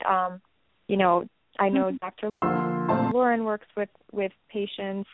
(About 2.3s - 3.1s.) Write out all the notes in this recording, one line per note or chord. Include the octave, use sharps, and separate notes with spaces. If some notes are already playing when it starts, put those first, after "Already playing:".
D3 F3 A#3 C6 E6
A#2 A3 C4 A5 C6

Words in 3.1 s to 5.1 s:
Lauren works with with patients